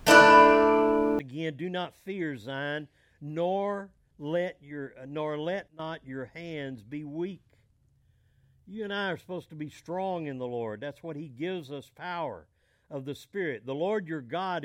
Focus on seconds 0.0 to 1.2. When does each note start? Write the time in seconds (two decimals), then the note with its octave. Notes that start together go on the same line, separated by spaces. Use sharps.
0.06 A3 D4 E4 D5